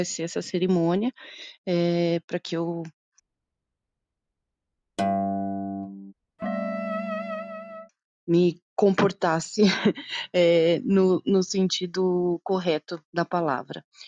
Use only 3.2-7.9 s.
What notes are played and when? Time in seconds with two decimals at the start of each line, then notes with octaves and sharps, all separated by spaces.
4.99 G2
6.42 G3 A3 D5 E5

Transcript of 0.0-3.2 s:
ser essa cerimônia, é, para que eu